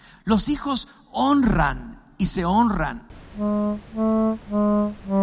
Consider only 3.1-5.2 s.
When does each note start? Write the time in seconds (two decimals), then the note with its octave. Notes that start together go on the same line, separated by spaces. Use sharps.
3.33 G#3
3.91 A3
4.48 G#3
5.05 G3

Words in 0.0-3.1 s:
Los hijos honran y se honran